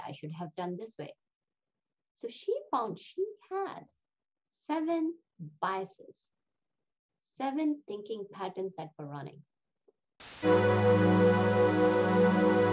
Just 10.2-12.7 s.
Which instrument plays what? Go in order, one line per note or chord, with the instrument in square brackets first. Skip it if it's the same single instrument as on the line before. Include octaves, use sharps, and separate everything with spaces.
[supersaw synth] G#2 F#3 B4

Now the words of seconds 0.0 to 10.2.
I should have done this way. So she found she had seven biases, seven thinking patterns that were running.